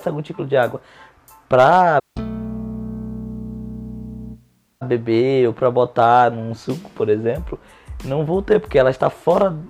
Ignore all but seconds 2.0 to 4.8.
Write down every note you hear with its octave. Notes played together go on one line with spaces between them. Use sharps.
B1 A3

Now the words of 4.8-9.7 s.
beber ou para botar num suco, por exemplo, não vou ter porque ela está fora